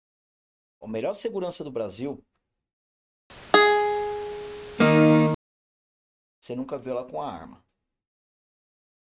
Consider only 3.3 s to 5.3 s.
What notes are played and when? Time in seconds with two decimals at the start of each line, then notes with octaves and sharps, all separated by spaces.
3.54 G#4
4.80 D#3 A#3 D#4